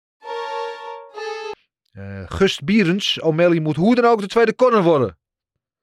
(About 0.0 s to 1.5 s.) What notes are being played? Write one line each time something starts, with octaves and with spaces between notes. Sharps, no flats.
A#4 C#5 A5
G#4 A4